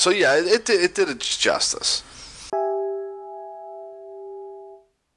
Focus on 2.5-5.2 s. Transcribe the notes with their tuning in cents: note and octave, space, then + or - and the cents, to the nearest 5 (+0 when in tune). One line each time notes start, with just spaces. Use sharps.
G4 +0 E5 +0 G#5 +0